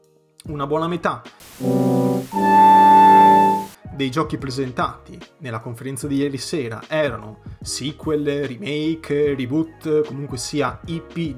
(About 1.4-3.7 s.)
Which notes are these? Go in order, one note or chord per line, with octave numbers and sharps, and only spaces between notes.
C3 F#3 G3 B3
A1 G3 D4 A5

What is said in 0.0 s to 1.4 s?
una buona metà